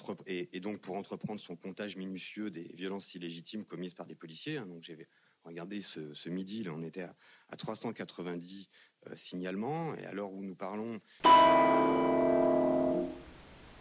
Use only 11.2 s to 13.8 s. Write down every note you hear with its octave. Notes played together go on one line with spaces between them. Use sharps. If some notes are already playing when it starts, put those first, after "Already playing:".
F2 D#3 E4 B5